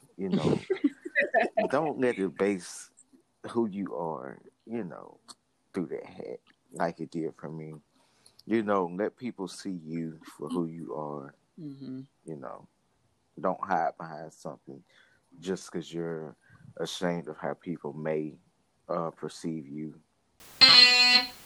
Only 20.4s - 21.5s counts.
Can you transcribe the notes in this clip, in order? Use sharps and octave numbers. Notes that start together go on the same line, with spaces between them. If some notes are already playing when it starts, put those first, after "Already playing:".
C4
E3
B3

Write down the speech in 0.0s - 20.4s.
You know, don't let it base who you are. You know, through that hat, like it did for me you know, let people see you for who you are. Mm-hmm. You know, don't hide behind something just because you're ashamed of how people may uh, perceive you.